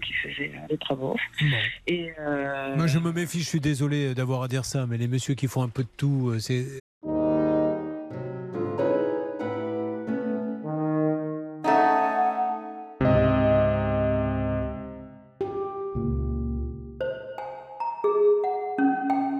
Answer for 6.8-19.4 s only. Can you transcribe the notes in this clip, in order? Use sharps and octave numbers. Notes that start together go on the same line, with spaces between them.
D#2 G#2 G3 D#4
C3 F#3
F2 G#2 D3 F4
D#4 E4 G#4 B4 C#5 A#5
A2 E4 G4 B4 F#5 A#5
A3 B3 C#4
D#3
A3 C#4 D#4 F#5
C#2 G#2 C3 D#5
G4
C#2 A#2
C5
G#5
A#5
G#4
F#5
C#4
G5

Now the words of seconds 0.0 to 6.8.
qui faisait euh, des travaux. Et euh, Moi, je me méfie, je suis désolé d'avoir à dire ça, mais les messieurs qui font un peu de tout, c'est...